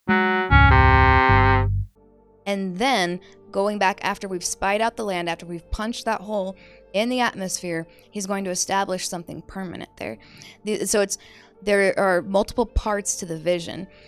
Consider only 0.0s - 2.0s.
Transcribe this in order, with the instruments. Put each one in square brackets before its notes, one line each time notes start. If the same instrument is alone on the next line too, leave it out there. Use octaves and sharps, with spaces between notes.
[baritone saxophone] F#3 [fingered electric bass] G#3
[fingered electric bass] E1 C#2 G#2 [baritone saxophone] C#4
[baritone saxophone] C3
[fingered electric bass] G1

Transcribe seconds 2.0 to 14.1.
And then going back after we've spied out the land after we've punched that hole in the atmosphere he's going to establish something permanent there. The- so it's there are multiple parts to the vision.